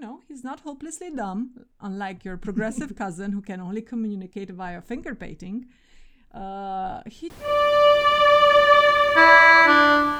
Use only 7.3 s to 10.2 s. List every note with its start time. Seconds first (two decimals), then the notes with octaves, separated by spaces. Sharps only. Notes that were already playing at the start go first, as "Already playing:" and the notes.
7.45 D5
9.17 E4
9.67 D4